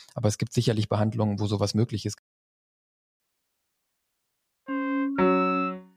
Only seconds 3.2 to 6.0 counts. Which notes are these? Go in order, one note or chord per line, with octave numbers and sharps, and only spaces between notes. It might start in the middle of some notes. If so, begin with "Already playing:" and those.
C#4 C5
F#3 E6